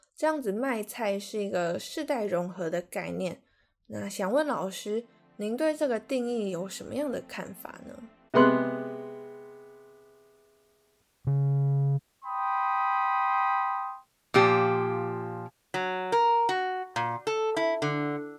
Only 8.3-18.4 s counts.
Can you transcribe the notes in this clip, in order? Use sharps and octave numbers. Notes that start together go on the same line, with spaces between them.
C3 G#3 B3 C6 F#6
C#3
G5 B5 C6 D#6
A#2 F3 G4
F#3
A#4
F#4
A#2
A4
E4
D3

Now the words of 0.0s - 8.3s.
这样子卖菜是一个世代融合的概念。那想问老师，您对这个定义有什么样的看法呢？